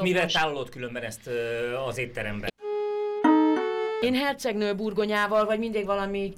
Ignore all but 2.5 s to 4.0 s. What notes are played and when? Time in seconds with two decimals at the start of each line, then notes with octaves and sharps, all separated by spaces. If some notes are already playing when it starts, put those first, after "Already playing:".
2.61 G#4
3.24 D#4 A4
3.56 F#4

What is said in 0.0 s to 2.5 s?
Ezt mire tálolod különben ezt uh, az étteremben?